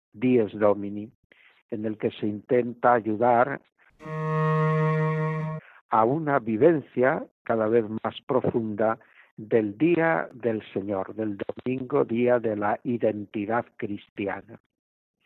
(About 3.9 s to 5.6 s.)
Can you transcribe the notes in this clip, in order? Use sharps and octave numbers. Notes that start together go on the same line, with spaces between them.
D#3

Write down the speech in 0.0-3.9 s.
Dies Domini, en el que se intenta ayudar